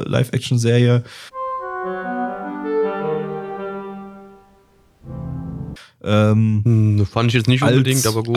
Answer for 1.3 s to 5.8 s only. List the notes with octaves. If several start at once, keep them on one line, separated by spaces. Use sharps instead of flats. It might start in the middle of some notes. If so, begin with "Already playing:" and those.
C5
F#4
F#3
B3
G3
D4
A4
G3
D#3
G4
G4
G3
F1 D2 C3 E3 C4
C#2 G2 B2 D3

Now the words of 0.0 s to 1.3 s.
Live-Action-Serie.